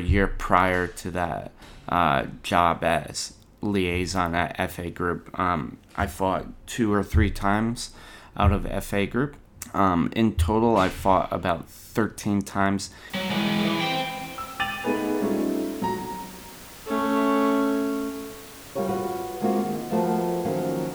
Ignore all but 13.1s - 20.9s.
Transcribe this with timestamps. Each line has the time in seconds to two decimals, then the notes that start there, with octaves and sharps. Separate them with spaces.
13.14 F#3
13.30 E3 G#3
13.64 E3
13.80 C5 G5
14.38 E6
14.60 G5 D6 A6 D#7 F7 F#7
14.83 A3 B3 D#4 G#4 B4 G#5
15.21 G3 A3 C#4 D#4 F4
15.82 F#3 A#5
16.87 A3 C#4
18.75 G3 F4 G4 A#4 C#5
18.89 F4 F#4 B4
19.41 G#3 A#3 C4 F4 F#4
19.64 D#3
19.91 F3 A3 B3 F#4 A#4 C5
20.45 D#3 F3 F#3 A#3 C#4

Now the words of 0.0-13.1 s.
year prior to that uh, job as liaison at FA Group. Um, I fought two or three times out of FA Group. Um, in total, I fought about 13 times